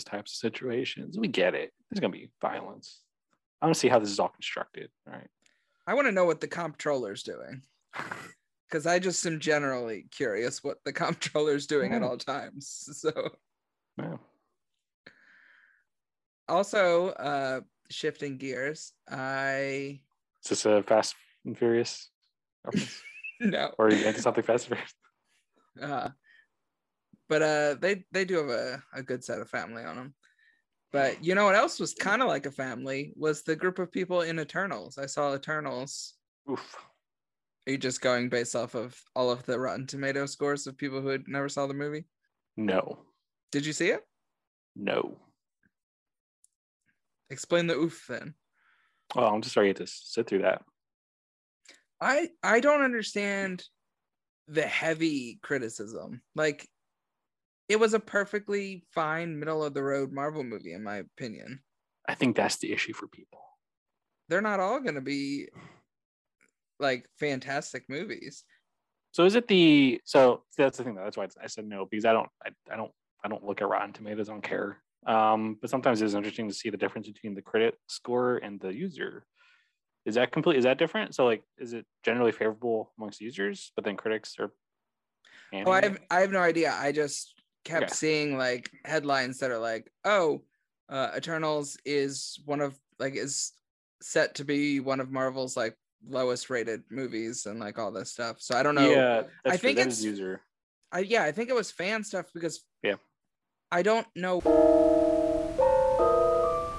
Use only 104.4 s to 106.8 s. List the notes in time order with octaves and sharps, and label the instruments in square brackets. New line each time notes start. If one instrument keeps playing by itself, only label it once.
[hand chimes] D#4 E4 A#4 D#5 E5 G#5
C5 C#5 A5 A#5
F4 A#4 B4 D5 E5 D#6
D6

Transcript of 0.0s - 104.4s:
types of situations we get it there's going to be violence i want to see how this is all constructed all right I want to know what the comptroller's doing because I just am generally curious what the comptroller's doing at all times. So. Yeah. also uh shifting gears, I is this a fast and furious? No. Or are you into something fast and furious? Uh but uh they they do have a, a good set of family on them but you know what else was kind of like a family was the group of people in eternals. I saw eternals Oof. Are you just going based off of all of the rotten tomato scores of people who had never saw the movie? No. Did you see it? No. Explain the oof then. Well i'm just sorry to sit through that. I i don't understand the heavy criticism. Like it was a perfectly fine middle of the road marvel movie in my opinion. I think that's the issue for people. They're not all going to be like fantastic movies. so is it the so that's the thing though that's why I said no because i don't I, I don't i don't look at rotten tomatoes i don't care Um, but sometimes it's interesting to see the difference between the credit score and the user. Is that complete? Is that different? So like, is it generally favorable amongst users, but then critics are? Oh, I have I have no idea. I just kept Okay. seeing like headlines that are like, "Oh, uh, Eternals is one of like is set to be one of Marvel's like lowest rated movies and like all this stuff." So I don't know. Yeah, that's I think it's- user. I yeah, I think it was fan stuff because Yeah. I don't know